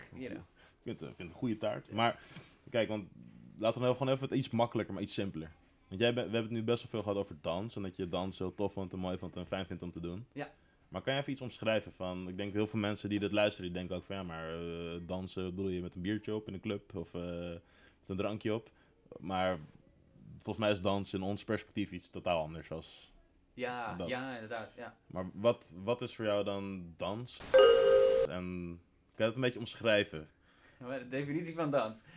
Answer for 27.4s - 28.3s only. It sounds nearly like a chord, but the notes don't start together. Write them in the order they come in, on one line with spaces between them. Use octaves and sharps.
C5 G#4 A#4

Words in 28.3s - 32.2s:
En kan je het een beetje omschrijven? De definitie van dans.